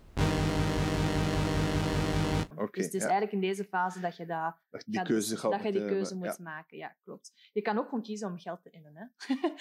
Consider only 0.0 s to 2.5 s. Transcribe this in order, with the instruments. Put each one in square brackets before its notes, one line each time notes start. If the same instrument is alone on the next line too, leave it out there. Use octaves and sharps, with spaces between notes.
[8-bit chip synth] G1 G2 D#3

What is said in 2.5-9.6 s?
Okay, dus het is ja. Eigenlijk in deze fase dat je, dat, dat je die keuze, gaat, dat je die keuze moet ja. maken. Ja, klopt. Je kan ook gewoon kiezen om geld te innen. Hè?